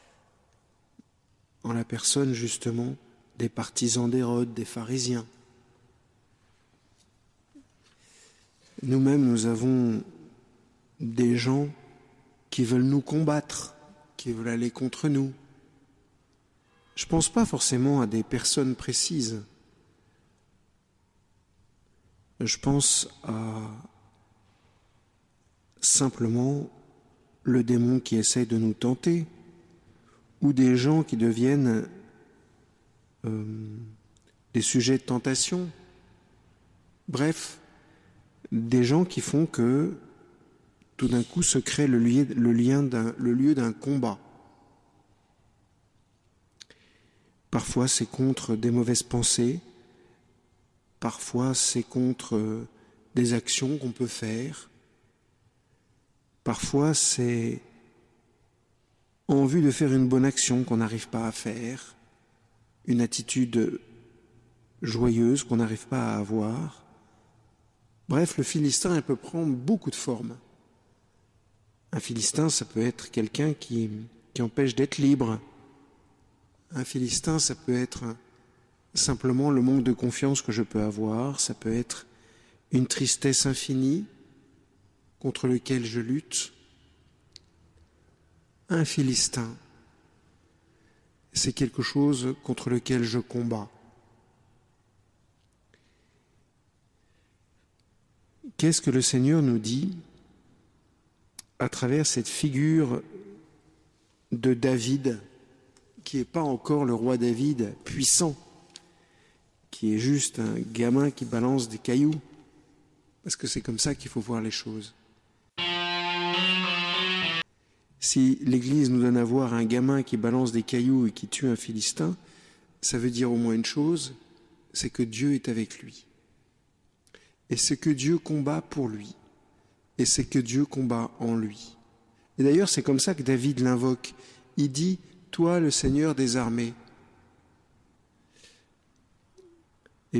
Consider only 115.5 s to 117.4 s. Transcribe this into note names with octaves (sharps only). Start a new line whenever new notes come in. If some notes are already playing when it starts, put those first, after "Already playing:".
F3
F#3
F3
F#3
E3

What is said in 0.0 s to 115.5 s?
en la personne justement des partisans d'Hérode, des pharisiens. Nous-mêmes, nous avons des gens qui veulent nous combattre, qui veulent aller contre nous. Je ne pense pas forcément à des personnes précises. Je pense à simplement le démon qui essaie de nous tenter, ou des gens qui deviennent euh, des sujets de tentation. Bref, des gens qui font que tout d'un coup se crée le, lien, le lieu d'un combat. Parfois c'est contre des mauvaises pensées, parfois c'est contre euh, des actions qu'on peut faire, parfois c'est en vue de faire une bonne action qu'on n'arrive pas à faire, une attitude joyeuse qu'on n'arrive pas à avoir. Bref, le Philistin, peut prendre beaucoup de formes. Un Philistin, ça peut être quelqu'un qui, empêche d'être libre. Un Philistin, ça peut être simplement le manque de confiance que je peux avoir, ça peut être une tristesse infinie contre lequel je lutte. Un Philistin, c'est quelque chose contre lequel je combats. Qu'est-ce que le Seigneur nous dit à travers cette figure de David, qui n'est pas encore le roi David puissant, qui est juste un gamin qui balance des cailloux, parce que c'est comme ça qu'il faut voir les choses.